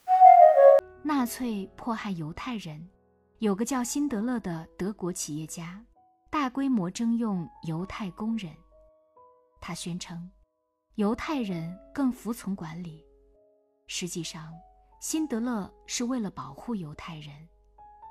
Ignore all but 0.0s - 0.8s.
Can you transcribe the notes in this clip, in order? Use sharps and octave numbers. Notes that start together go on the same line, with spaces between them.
F#5
F5
D#5
C#5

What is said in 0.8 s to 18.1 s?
纳粹迫害犹太人，有个叫辛德勒的德国企业家，大规模征用犹太工人，他宣称。犹太人更服从管理。实际上，辛德勒是为了保护犹太人。